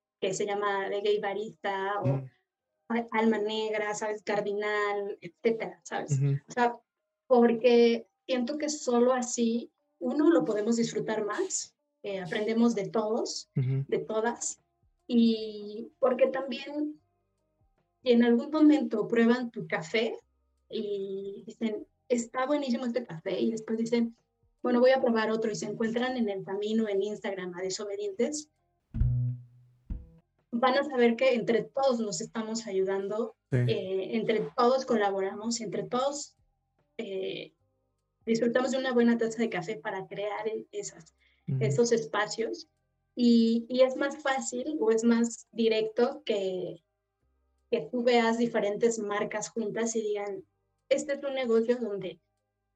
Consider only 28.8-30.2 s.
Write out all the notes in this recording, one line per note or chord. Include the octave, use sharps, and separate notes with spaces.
A2
B2
E3